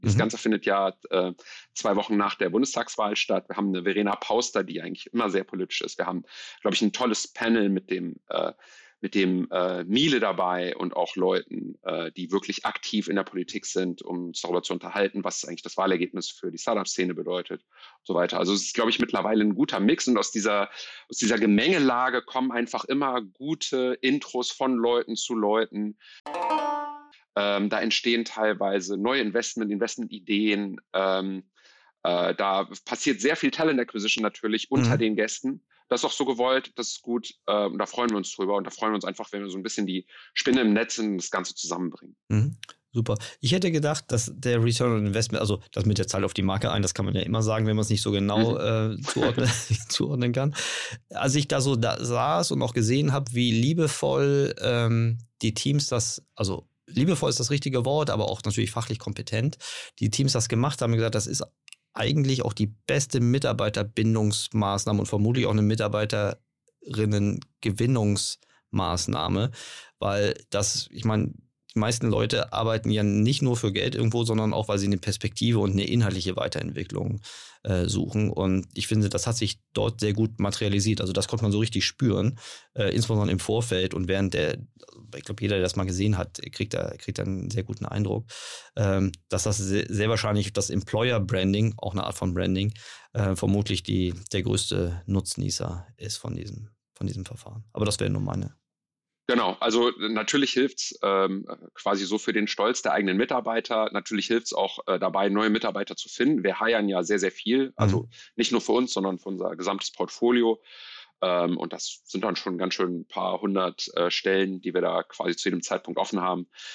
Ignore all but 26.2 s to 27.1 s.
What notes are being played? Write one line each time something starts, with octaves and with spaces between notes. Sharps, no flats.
D3
F3
A#3
D#4
D4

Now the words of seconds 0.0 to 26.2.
Das mhm. Ganze findet ja äh, zwei Wochen nach der Bundestagswahl statt. Wir haben eine Verena Pauster, die eigentlich immer sehr politisch ist. Wir haben, glaube ich, ein tolles Panel mit dem äh, mit dem äh, Miele dabei und auch Leuten, äh, die wirklich aktiv in der Politik sind, um uns darüber zu unterhalten, was eigentlich das Wahlergebnis für die Startup-Szene bedeutet und so weiter. Also es ist, glaube ich, mittlerweile ein guter Mix und aus dieser, aus dieser Gemengelage kommen einfach immer gute Intros von Leuten zu Leuten.